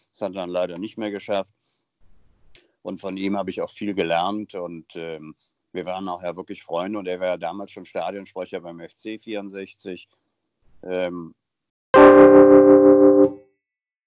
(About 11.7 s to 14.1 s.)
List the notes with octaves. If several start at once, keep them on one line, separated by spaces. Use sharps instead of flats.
D4 G4 C5